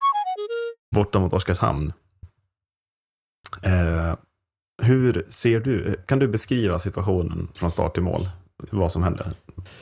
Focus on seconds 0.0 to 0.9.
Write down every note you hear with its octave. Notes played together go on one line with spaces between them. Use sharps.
C#6
G#5
F#5
G#4
A#4